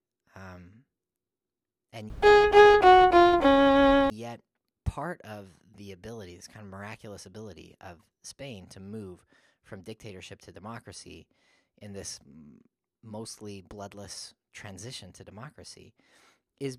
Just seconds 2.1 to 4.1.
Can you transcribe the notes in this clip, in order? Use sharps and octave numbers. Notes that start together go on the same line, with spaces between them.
G#4
G#4
F#4
F4
C#4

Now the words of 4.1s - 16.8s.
yet part of the ability, this kind of miraculous ability of Spain to move from dictatorship to democracy in this mostly bloodless transition to democracy is